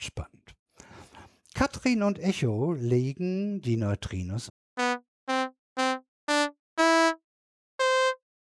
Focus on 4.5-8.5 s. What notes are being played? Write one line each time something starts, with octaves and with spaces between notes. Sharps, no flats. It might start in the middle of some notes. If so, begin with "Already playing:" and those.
B3
C4
C4
D4
E4
C5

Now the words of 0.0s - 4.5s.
spannend. Katrin und Echo legen die Neutrinos